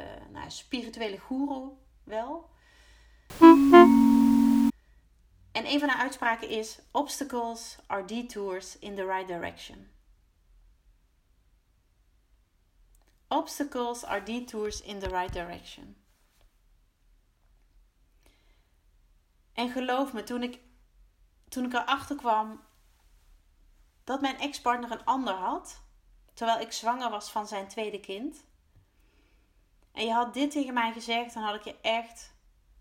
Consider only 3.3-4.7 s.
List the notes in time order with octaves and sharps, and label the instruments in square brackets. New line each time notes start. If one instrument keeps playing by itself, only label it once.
[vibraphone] C#4 [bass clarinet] E4
[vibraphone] A#3 [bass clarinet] F4